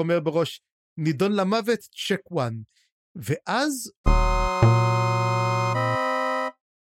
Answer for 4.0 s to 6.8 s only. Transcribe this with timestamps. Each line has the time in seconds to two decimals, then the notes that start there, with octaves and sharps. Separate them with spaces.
4.06 D#1 F#3 C6 D#6
4.62 A#2
5.75 C4 D#5 B5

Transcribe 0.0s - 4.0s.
אומר בראש נידון למוות check one. ואז